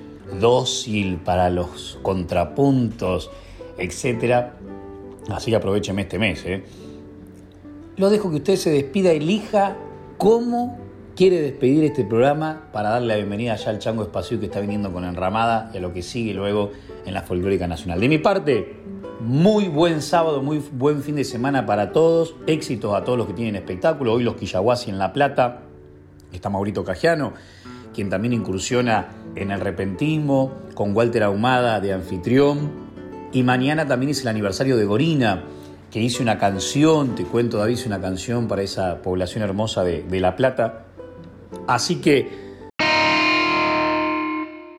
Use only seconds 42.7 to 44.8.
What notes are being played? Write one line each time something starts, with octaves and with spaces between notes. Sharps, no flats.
D#4 F4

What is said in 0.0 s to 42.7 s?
dócil para los contrapuntos, etc. Así que aprovecheme este mes. ¿eh? Lo dejo que usted se despida, elija cómo quiere despedir este programa para darle la bienvenida ya al Chango Espacio que está viniendo con Enramada y a lo que sigue luego en la Folclórica Nacional. De mi parte, muy buen sábado, muy buen fin de semana para todos. Éxitos a todos los que tienen espectáculo. Hoy los Quillahuasi en La Plata. Está Maurito Cajiano, quien también incursiona en el repentismo, con Walter Ahumada de anfitrión. Y mañana también es el aniversario de Gorina, que hice una canción, te cuento David, hice una canción para esa población hermosa de, de La Plata. Así que